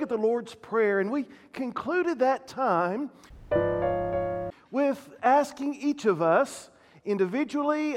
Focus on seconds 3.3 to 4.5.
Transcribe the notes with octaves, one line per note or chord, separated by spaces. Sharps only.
G#2 F3 B4 D5
C#5 F5
C#5 F5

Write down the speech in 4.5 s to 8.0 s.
with asking each of us individually